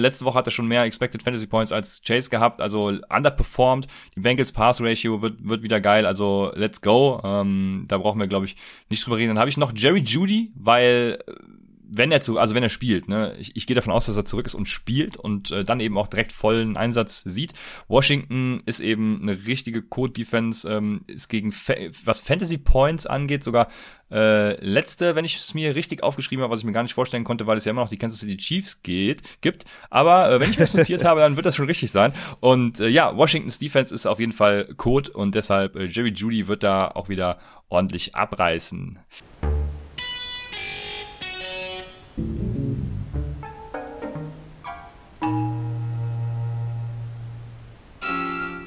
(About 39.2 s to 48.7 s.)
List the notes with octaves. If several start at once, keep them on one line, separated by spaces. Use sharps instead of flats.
D2
B4
G#4 G5
F#4
F#3
A1 D2 E3
D1 A#1 F#3 G#3
E2 A#2 C#3
F1 C2
G1
C#2 G#2 D3
A4 G#5 A5
C4 D4 A#4 D#5 F#5 G#5
A3 C4 D4 D#4 A#4
D#3
F5 G5 G#5 B5 C#6 D6
A#2 D#4 G#5
F3 C#4 G4 E6 F6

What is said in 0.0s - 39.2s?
Letzte Woche hat er schon mehr Expected Fantasy Points als Chase gehabt, also underperformed. Die Bengals Pass Ratio wird, wird wieder geil, also let's go. Ähm, da brauchen wir, glaube ich, nicht drüber reden. Dann habe ich noch Jerry Judy, weil wenn er zu, also wenn er spielt, ne, ich, ich gehe davon aus, dass er zurück ist und spielt und äh, dann eben auch direkt vollen Einsatz sieht. Washington ist eben eine richtige Code-Defense, ähm, ist gegen Fa was Fantasy Points angeht, sogar äh, letzte, wenn ich es mir richtig aufgeschrieben habe, was ich mir gar nicht vorstellen konnte, weil es ja immer noch die Kansas City Chiefs geht, gibt. Aber äh, wenn ich das notiert habe, dann wird das schon richtig sein. Und äh, ja, Washingtons Defense ist auf jeden Fall Code und deshalb äh, Jerry Judy wird da auch wieder ordentlich abreißen.